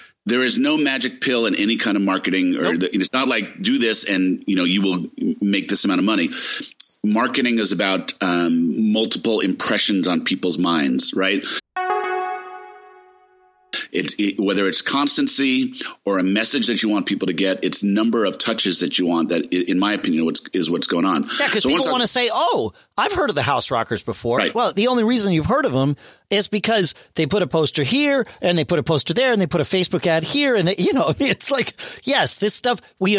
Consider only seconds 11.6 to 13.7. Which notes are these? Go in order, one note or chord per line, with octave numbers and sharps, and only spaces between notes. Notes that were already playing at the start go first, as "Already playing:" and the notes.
F#4
G#4
F#4